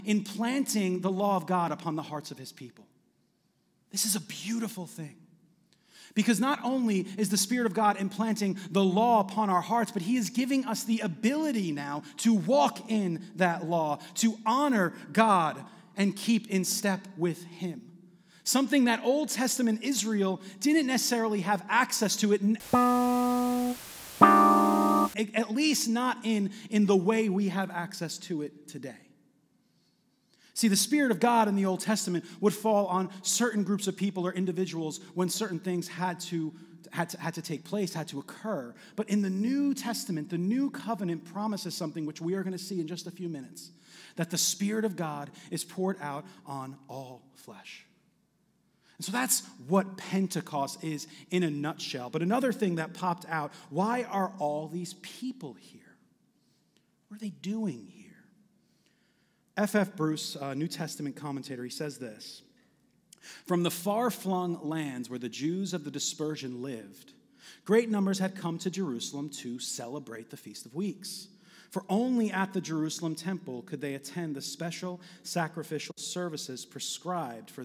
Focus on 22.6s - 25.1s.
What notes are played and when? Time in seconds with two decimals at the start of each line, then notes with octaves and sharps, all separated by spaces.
22.73 B3
24.21 G#3 D4 D#4 F4 G4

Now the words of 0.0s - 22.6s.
implanting the law of God upon the hearts of his people. This is a beautiful thing. Because not only is the Spirit of God implanting the law upon our hearts, but He is giving us the ability now to walk in that law, to honor God and keep in step with Him. Something that Old Testament Israel didn't necessarily have access to it,